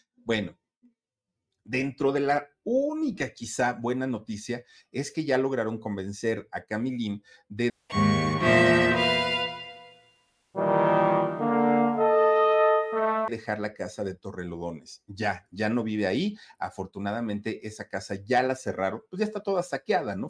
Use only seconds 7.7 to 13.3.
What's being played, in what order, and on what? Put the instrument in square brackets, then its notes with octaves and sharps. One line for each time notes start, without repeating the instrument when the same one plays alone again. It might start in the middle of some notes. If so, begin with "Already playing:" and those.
[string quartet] D#2 G#2 C#6
E2 A#2 F3 E5
B4 F5
[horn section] A#2 D#3 E3 G3
D3 A#3
A4 D#5
A3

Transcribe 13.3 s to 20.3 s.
dejar la casa de Torrelodones. Ya, ya no vive ahí. Afortunadamente esa casa ya la cerraron, pues ya está toda saqueada, ¿no?